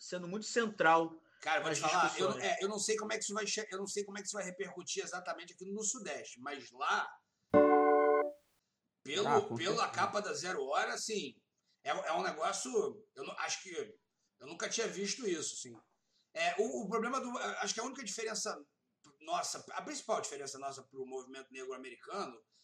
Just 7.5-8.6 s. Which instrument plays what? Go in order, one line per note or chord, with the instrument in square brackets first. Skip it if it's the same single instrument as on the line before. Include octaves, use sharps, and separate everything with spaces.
[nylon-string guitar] D4 F#4 [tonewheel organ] A4 F#5 C6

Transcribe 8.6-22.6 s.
pelo, ah, pela capa da Zero Hora, assim, é, é um negócio. Eu não, acho que eu nunca tinha visto isso, assim. É, o, o, problema do. Acho que a única diferença nossa, a principal diferença nossa para o movimento negro americano